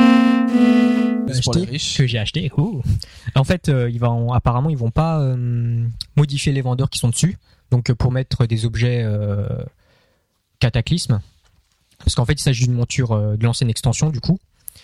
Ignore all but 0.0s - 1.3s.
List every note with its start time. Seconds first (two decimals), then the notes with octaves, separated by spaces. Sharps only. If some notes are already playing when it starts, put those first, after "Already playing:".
Already playing: A#3 C4
0.51 A3 B3